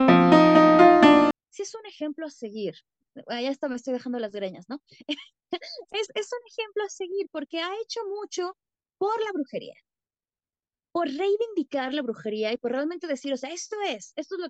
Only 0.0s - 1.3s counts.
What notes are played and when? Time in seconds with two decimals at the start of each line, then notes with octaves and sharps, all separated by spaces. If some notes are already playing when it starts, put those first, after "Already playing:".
Already playing: C4
0.08 F3
0.32 D#4
0.55 D#4
0.79 F4
1.02 D4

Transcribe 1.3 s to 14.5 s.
sí es un ejemplo a seguir. Ya está, me estoy dejando las greñas, ¿no? es, es un ejemplo a seguir porque ha hecho mucho por la brujería, por reivindicar la brujería y por realmente decir, o sea, esto es, esto es lo